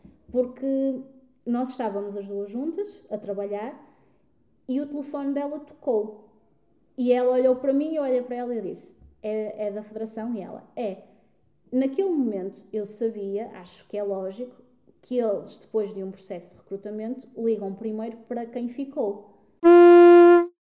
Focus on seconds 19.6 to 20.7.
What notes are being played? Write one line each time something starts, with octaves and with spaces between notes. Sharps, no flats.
F4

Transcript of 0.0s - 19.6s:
Porque nós estávamos as duas juntas a trabalhar e o telefone dela tocou. E ela olhou para mim, eu olhei para ela e disse: é, é da Federação? E ela: É. Naquele momento eu sabia, acho que é lógico, que eles, depois de um processo de recrutamento, ligam primeiro para quem ficou.